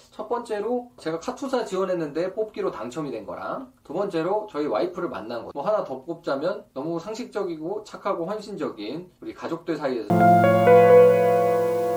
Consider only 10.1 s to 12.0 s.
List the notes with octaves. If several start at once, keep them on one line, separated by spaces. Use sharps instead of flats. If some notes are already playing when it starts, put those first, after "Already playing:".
Already playing: A2 F3 F5
F5
C#5
B4
B4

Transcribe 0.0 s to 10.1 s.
첫 번째로 제가 카투사 지원했는데 뽑기로 당첨이 된 거랑 두 번째로 저희 와이프를 만난 거. 뭐 하나 더 뽑자면 너무 상식적이고 착하고 헌신적인 우리 가족들 사이에서